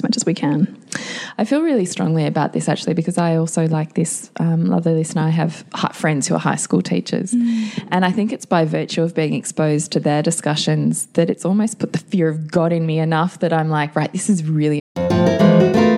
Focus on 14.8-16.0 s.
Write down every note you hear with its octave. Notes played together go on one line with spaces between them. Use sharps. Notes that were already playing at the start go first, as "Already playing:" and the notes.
F2
A2 F3 F4
E4 A#4
E3 F3 G#3 A#3
F#4
A3 B3 F4 A#4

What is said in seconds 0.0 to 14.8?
much as we can I feel really strongly about this actually because I also like this um, lovely listener. I have friends who are high school teachers, mm. and I think it's by virtue of being exposed to their discussions that it's almost put the fear of God in me enough that I'm like, right, this is really